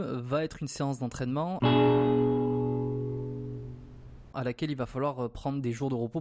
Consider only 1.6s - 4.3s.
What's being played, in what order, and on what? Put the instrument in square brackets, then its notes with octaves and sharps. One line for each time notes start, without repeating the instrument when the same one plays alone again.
[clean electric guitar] B2 D4 G#4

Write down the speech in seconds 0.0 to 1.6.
va être une séance d'entraînement